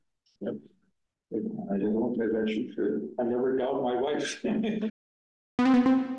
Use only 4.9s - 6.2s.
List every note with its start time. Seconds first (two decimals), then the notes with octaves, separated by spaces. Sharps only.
5.59 B3
5.65 C4
5.74 B3
5.86 C4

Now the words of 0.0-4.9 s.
Yep. I don't know, maybe I should. I never doubt my wife.